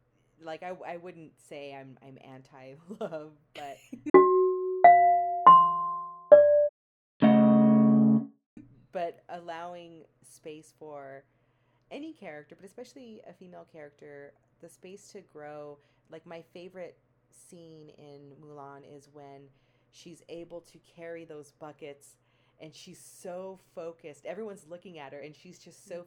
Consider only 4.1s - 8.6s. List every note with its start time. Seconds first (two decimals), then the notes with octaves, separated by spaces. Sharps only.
4.14 F#4
4.84 F5
5.47 C6
6.32 D5
7.22 C#3 A3 D#5 F#5